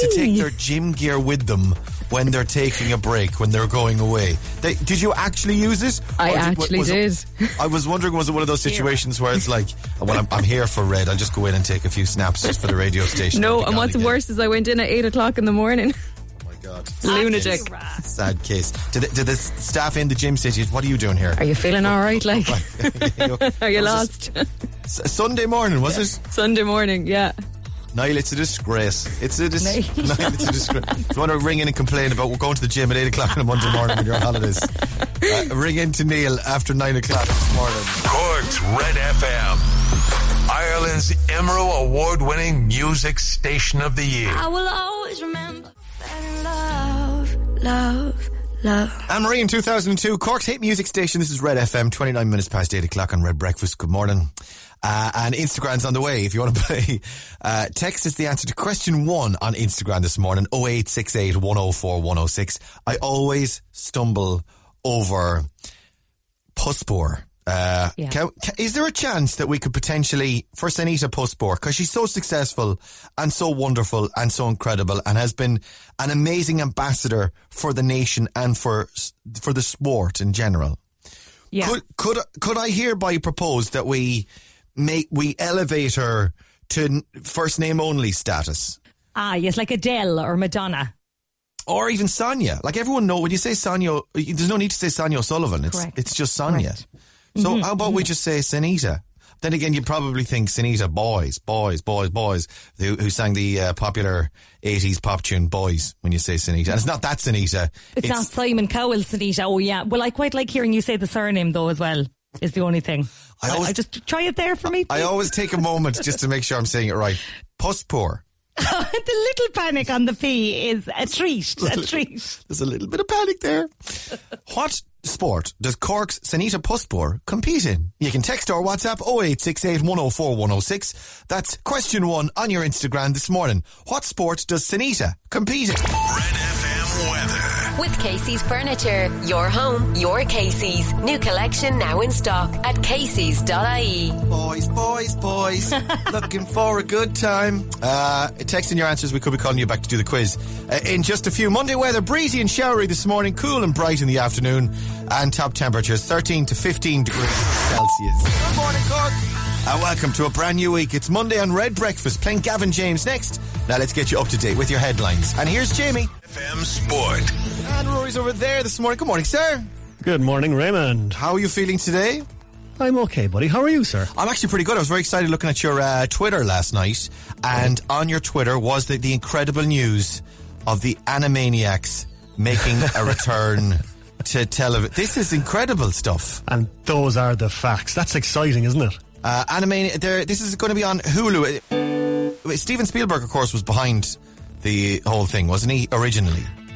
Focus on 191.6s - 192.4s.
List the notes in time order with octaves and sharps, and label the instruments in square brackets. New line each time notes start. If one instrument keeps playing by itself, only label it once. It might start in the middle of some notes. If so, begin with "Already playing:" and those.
[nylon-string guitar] D3 B3 D4